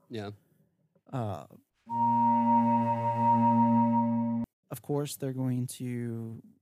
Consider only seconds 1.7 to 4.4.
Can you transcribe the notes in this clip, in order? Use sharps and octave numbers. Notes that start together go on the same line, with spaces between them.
A#2 A#5